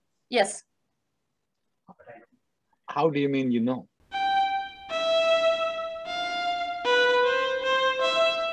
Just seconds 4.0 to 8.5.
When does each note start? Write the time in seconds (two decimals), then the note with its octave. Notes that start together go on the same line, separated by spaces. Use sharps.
4.12 G5
4.91 E5
6.07 F5
6.85 B4
7.24 C5
7.63 C5
8.02 E5